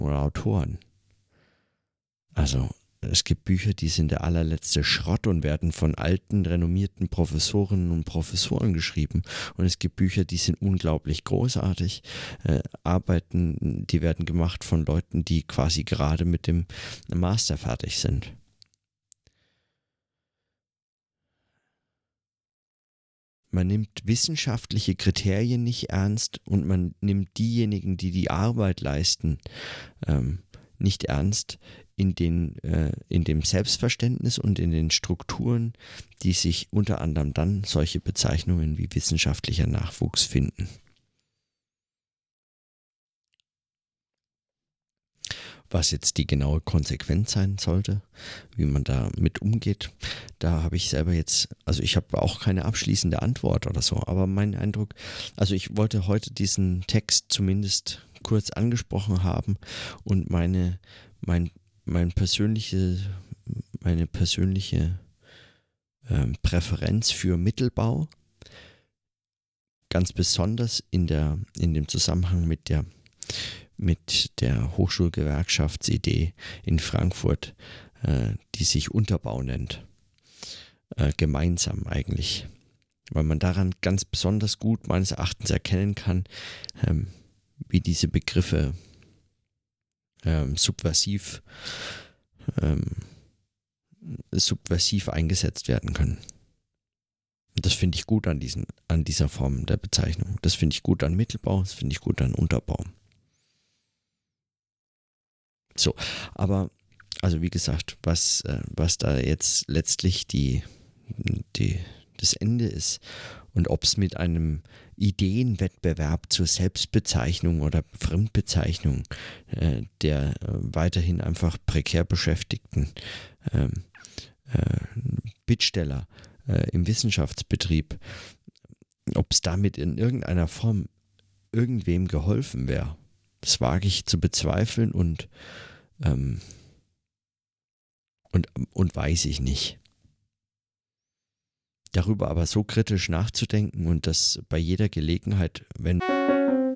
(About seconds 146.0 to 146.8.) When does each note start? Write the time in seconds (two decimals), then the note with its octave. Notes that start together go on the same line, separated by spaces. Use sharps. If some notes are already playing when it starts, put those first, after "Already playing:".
Already playing: F#4
146.09 C#4
146.28 C#4
146.48 C4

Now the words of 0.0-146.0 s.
oder Autoren. Also es gibt Bücher, die sind der allerletzte Schrott und werden von alten, renommierten Professorinnen und Professoren geschrieben. Und es gibt Bücher, die sind unglaublich großartig. Äh, Arbeiten, die werden gemacht von Leuten, die quasi gerade mit dem Master fertig sind. Man nimmt wissenschaftliche Kriterien nicht ernst und man nimmt diejenigen, die die Arbeit leisten, ähm, nicht ernst in, den, äh, in dem Selbstverständnis und in den Strukturen, die sich unter anderem dann solche Bezeichnungen wie wissenschaftlicher Nachwuchs finden. Was jetzt die genaue Konsequenz sein sollte, wie man da mit umgeht, da habe ich selber jetzt, also ich habe auch keine abschließende Antwort oder so, aber mein Eindruck, also ich wollte heute diesen Text zumindest kurz angesprochen haben und meine, mein, mein persönliche, meine persönliche ähm, Präferenz für Mittelbau, ganz besonders in, der, in dem Zusammenhang mit der, mit der Hochschulgewerkschaftsidee in Frankfurt, äh, die sich Unterbau nennt. Äh, gemeinsam eigentlich. Weil man daran ganz besonders gut meines Erachtens erkennen kann, ähm, wie diese Begriffe ähm, subversiv, ähm, subversiv eingesetzt werden können. Das finde ich gut an, diesen, an dieser Form der Bezeichnung. Das finde ich gut an Mittelbau, das finde ich gut an Unterbau. So, aber also wie gesagt, was, äh, was da jetzt letztlich die, die, das Ende ist und ob es mit einem Ideenwettbewerb zur Selbstbezeichnung oder Fremdbezeichnung äh, der äh, weiterhin einfach prekär Beschäftigten ähm, äh, Bittsteller äh, im Wissenschaftsbetrieb, ob es damit in irgendeiner Form irgendwem geholfen wäre. Das wage ich zu bezweifeln und, ähm, und, und weiß ich nicht. Darüber aber so kritisch nachzudenken und das bei jeder Gelegenheit, wenn